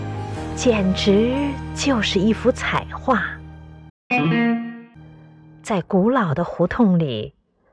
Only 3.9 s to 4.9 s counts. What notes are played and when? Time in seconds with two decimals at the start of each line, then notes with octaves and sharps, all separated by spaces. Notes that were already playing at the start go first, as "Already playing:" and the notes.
4.11 B3
4.18 D3
4.24 E3
4.31 A#3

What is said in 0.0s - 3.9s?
简直就是一幅彩画。